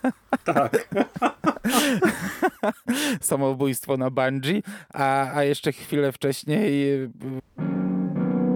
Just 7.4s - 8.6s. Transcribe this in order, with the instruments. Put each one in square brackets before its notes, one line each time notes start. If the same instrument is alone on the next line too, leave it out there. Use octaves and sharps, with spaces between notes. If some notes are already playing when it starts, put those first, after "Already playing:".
[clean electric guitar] D#3 F#3 A#3 C#4 [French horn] C4
[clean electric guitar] D#3 F#3 A#3 C#4 [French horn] B3